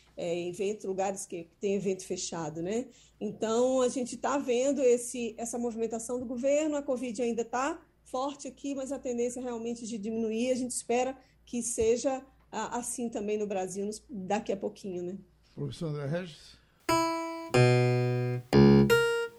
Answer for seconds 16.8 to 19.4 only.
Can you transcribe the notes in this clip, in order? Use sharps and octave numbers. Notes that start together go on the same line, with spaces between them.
E4
B2
C#2
A#4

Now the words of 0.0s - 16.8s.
é, evento, lugares que, que tem evento fechado, né? Então, a gente está vendo esse, essa movimentação do governo, a Covid ainda está forte aqui, mas a tendência é realmente de diminuir, a gente espera que seja assim também no Brasil daqui a pouquinho, né? Professor André Regis?